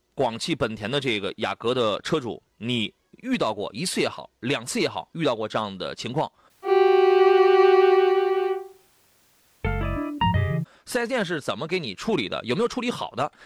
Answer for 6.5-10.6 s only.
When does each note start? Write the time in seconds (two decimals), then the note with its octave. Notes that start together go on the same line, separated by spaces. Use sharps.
6.65 F#4 G4
9.65 F#1 G#3 A4 F5
9.81 E4 D5 D#5
9.96 D4
10.21 G#2 F3 G#3 A#5
10.34 F#2 B2 G4 G#4 D#5
10.47 C#3 E3